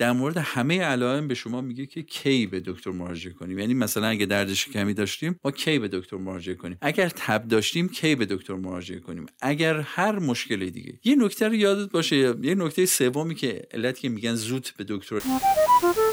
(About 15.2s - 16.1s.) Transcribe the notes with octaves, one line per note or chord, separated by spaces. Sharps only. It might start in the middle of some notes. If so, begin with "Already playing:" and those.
C4
G5
D#5
B5
F4
A4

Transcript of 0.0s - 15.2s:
در مورد همه علائم به شما میگه که کی به دکتر مراجعه کنیم. یعنی مثلا اگه درد شکمی داشتیم ما کی به دکتر مراجعه کنیم؟ اگر تب داشتیم کی به دکتر مراجعه کنیم؟ اگر هر مشکل دیگه. یه نکته رو یادت باشه یه نکته سومی که علت که میگن زود به دکتر